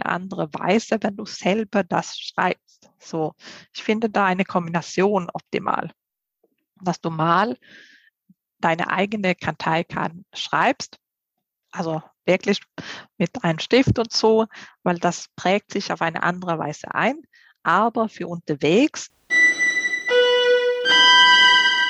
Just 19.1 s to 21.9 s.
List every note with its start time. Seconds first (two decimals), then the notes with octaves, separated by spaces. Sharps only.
19.31 B6
20.09 B4
20.86 B5 G6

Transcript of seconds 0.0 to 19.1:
andere Weise, wenn du selber das schreibst. So, ich finde da eine Kombination optimal, dass du mal deine eigene Karteikarten schreibst, also wirklich mit einem Stift und so, weil das prägt sich auf eine andere Weise ein. Aber für unterwegs